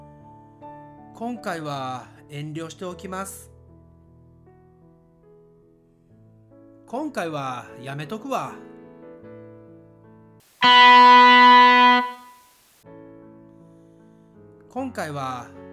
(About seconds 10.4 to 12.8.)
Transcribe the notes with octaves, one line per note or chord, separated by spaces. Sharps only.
B3 B5